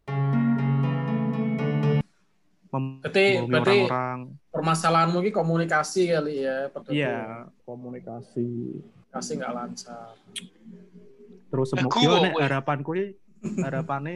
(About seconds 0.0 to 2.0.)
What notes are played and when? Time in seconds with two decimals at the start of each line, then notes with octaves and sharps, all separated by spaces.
0.08 C#3
0.33 A#3
0.58 C#3
0.83 E3
1.07 A3
1.33 A3
1.58 D3
1.83 D3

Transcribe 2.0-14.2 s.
Berarti- berarti- orang-orang Permasalahanmu ini komunikasi kali ya, iya komunikasi komunikasi nggak lancar. terus semoga Aku yo kok, nek harapanku iki harapannya